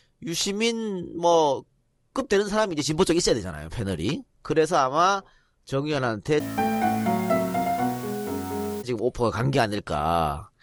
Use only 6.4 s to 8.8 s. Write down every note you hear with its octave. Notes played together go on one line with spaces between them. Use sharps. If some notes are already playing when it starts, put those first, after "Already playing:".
Already playing: A1
A3 G5
A2 F#5
F#3 F5
C2 E5
C2 F5
F5
B2 F#5
G#3
F#2
G#3